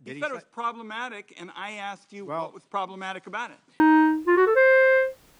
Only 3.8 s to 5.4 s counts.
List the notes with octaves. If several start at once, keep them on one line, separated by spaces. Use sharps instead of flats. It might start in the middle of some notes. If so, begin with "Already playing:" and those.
Already playing: D#4
F4
F#4
A4
C5